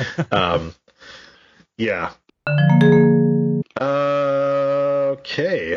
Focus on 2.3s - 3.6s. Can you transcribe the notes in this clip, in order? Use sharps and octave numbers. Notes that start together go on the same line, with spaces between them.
D3
F3
A#3
G#4
A#3